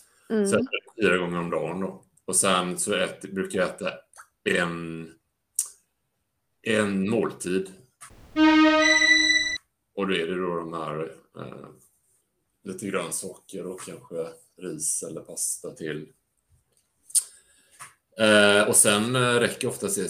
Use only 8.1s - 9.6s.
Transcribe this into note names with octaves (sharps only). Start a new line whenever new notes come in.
D#4
B6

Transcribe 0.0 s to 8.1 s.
Så Mm. äter jag fyra gånger om dagen då. Och sen så äter, brukar jag äta en, en måltid.